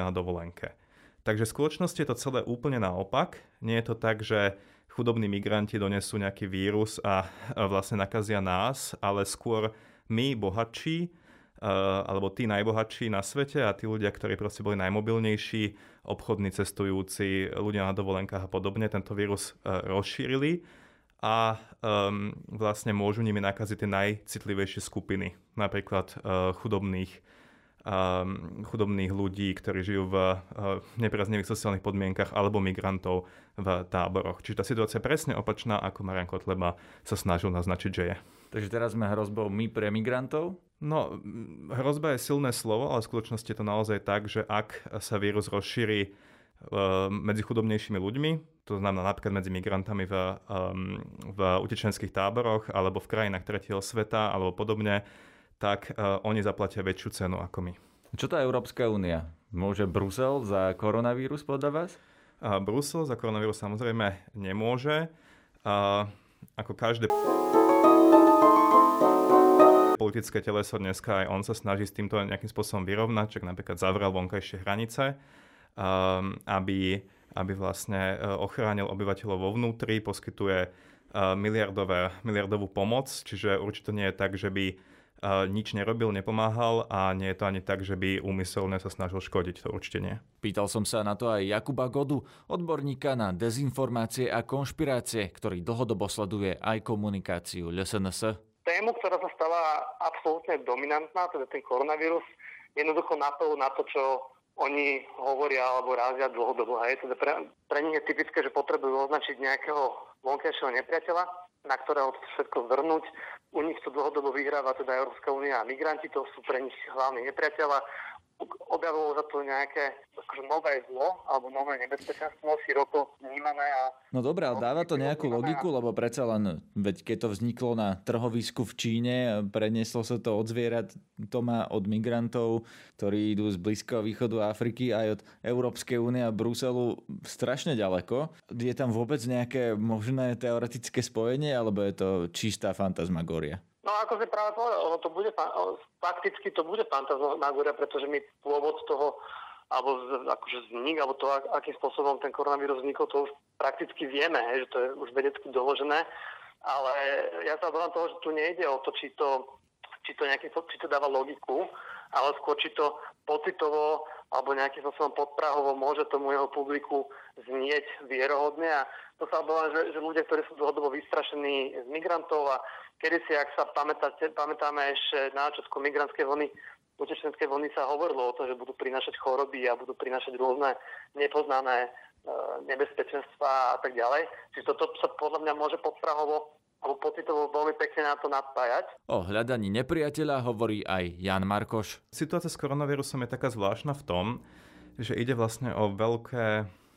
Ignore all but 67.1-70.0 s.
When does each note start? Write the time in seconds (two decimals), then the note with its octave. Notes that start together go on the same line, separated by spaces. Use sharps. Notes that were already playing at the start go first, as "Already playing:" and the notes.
Already playing: A3 G#4
67.24 F#3 C4 E4
67.53 F#3 C4 E4 A4
67.69 C#5
67.83 F#3 C4 E4 D#5
68.12 G#3 D#4 A5
68.27 A5
68.41 A3 D#4 C6
68.56 C#6
68.71 A3 C4 E4 C6
69.00 F#3 A3 C4 D#4
69.29 F#3 C4 D#4
69.59 F#3 A3 C4 D#4 D#5